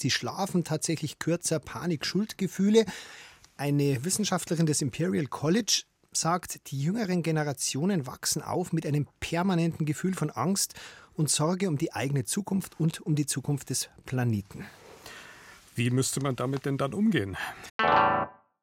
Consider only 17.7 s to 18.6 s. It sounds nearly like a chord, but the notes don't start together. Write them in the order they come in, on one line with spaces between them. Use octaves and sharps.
A3 E2 D3 A2 G3